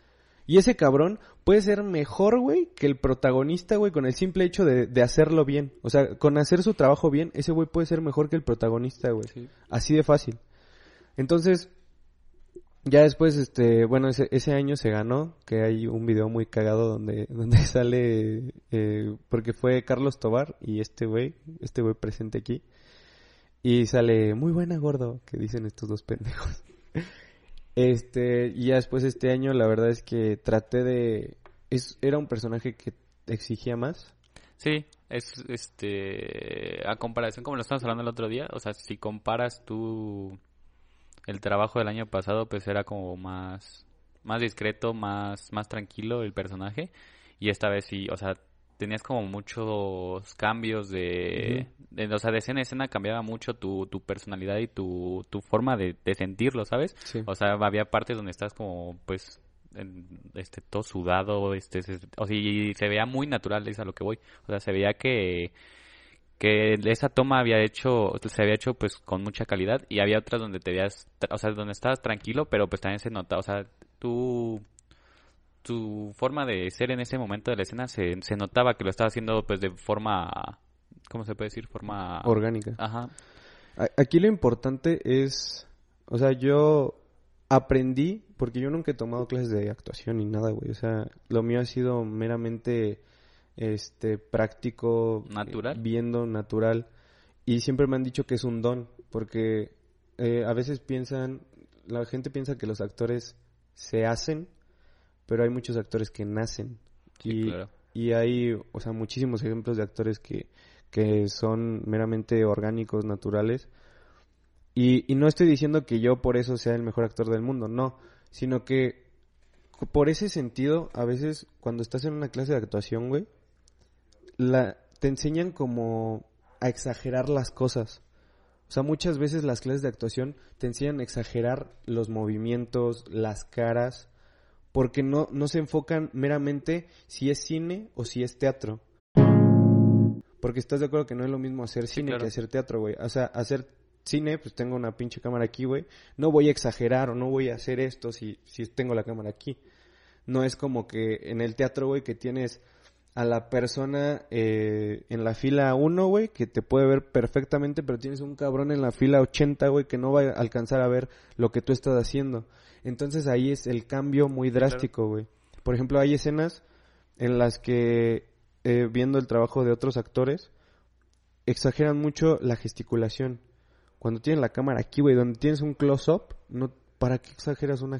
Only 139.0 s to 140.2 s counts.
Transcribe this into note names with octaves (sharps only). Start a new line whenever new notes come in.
A2 C#3 F3 G#3